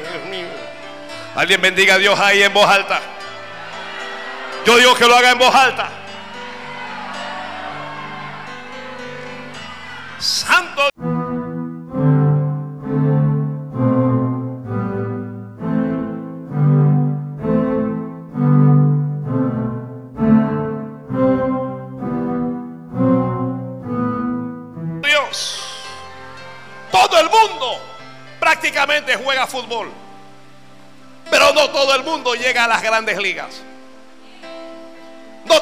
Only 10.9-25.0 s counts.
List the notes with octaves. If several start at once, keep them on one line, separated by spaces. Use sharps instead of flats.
E3 B3
D3 G3 C4
D3 A3 C4
B2 A3 C4
A2 G3 B3
E3 A3 C4
D3 G3 B3
E3 A3 C4
D3 G3 B3
B2 A3 C4
D3 A3 C4
C3 G3 C4
E3 G3 B3
B2 F#3 C4
A2 E3 B3
E3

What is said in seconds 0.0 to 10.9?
Dios mío. Alguien bendiga a Dios ahí en voz alta. Yo digo que lo haga en voz alta. Santo